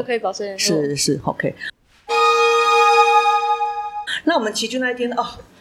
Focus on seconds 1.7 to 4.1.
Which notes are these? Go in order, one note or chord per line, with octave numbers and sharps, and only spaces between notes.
A#4 G#5 D#6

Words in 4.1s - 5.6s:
那我们齐聚那一天啊，